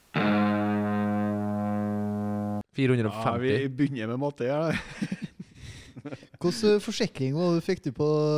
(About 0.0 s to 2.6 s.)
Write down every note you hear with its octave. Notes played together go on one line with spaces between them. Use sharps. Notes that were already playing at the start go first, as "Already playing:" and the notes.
D2 G#2